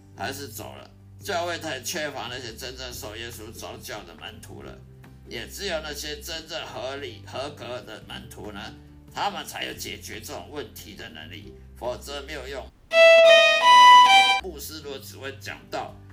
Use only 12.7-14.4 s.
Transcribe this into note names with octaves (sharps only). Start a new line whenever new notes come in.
E5
D#5
B5
G5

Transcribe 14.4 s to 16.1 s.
牧师如果只会讲道，